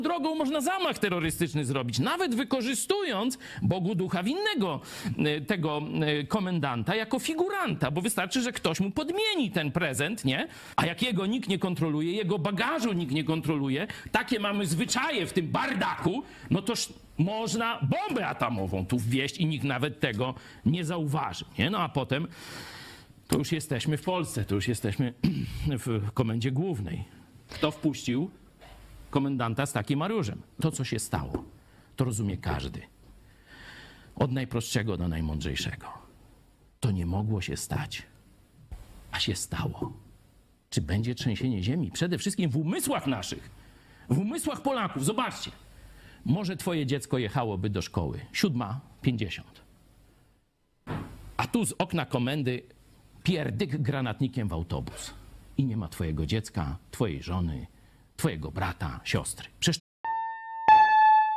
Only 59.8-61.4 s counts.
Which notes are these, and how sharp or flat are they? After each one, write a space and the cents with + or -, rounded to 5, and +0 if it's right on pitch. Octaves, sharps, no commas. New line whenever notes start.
A5 +35
A5 -30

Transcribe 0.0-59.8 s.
drogą można zamach terrorystyczny zrobić, nawet wykorzystując Bogu ducha winnego e, tego e, komendanta jako figuranta, bo wystarczy, że ktoś mu podmieni ten prezent, nie? A jak jego nikt nie kontroluje, jego bagażu nikt nie kontroluje, takie mamy zwyczaje w tym bardaku, no toż można bombę atomową tu wwieźć i nikt nawet tego nie zauważy, nie? No a potem to już jesteśmy w Polsce, to już jesteśmy w komendzie głównej. Kto wpuścił komendanta z takim Mariuszem? To, co się stało, to rozumie każdy. Od najprostszego do najmądrzejszego. To nie mogło się stać, a się stało. Czy będzie trzęsienie ziemi? Przede wszystkim w umysłach naszych, w umysłach Polaków. Zobaczcie. Może twoje dziecko jechałoby do szkoły. Siódma, pięćdziesiąt. A tu z okna komendy pierdyk granatnikiem w autobus. I nie ma twojego dziecka, twojej żony, twojego brata, siostry. Przecież